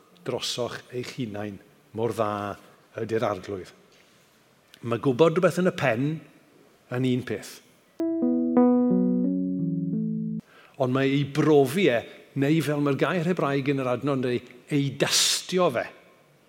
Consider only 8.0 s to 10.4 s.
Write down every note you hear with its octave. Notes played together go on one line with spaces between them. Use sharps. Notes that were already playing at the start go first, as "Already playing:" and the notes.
Already playing: E4
B3
B3
F#3
C#4
E3
A3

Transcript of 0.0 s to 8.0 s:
drosoch eich hunain mor dda ydy'r arglwydd. Mae gwybod rhywbeth yn y pen yn un peth.